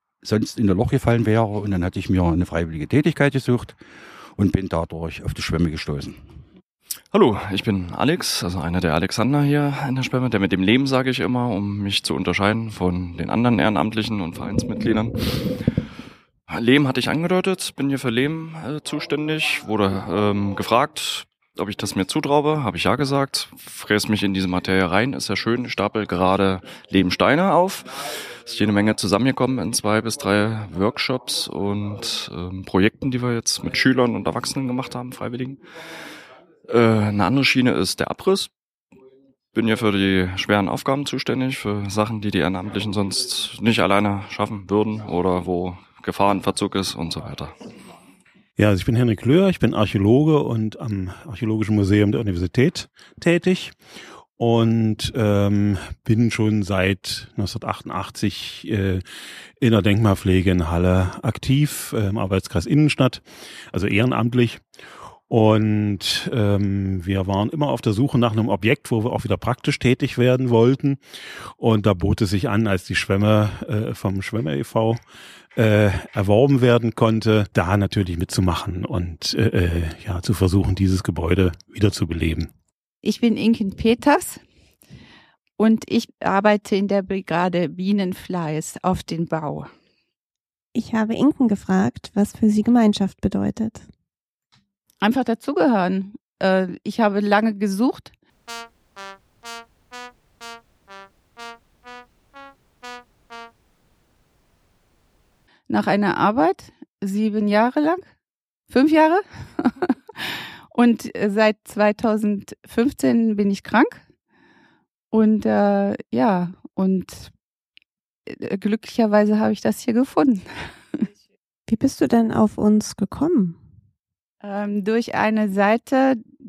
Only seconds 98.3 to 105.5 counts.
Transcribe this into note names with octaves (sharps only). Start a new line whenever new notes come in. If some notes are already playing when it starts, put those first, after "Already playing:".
A#3
G3
A#3
B3
A#3
G3
A#3
B3
C#4
B3
A#3